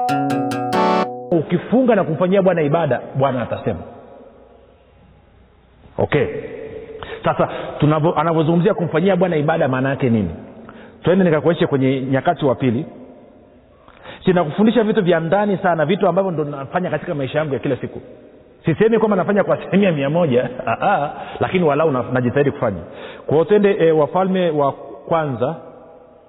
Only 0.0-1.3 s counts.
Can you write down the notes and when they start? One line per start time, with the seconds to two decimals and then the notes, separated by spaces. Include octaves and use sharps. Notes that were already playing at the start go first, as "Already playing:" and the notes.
Already playing: B3
0.09 C#3
0.30 B2
0.51 B2
0.73 B2 F#3 A3 D4